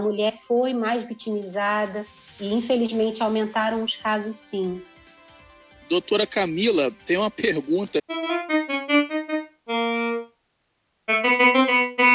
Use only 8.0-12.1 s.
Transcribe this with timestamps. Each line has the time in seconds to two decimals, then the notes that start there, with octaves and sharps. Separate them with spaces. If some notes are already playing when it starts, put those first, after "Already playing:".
8.10 E4
8.23 E4
8.30 F4
8.50 D#4
8.69 C#4
8.89 D4
9.10 D#4
9.29 D#4
9.69 A#3
11.09 A3
11.24 B3
11.40 B3
11.55 C4
11.68 B3
11.99 B3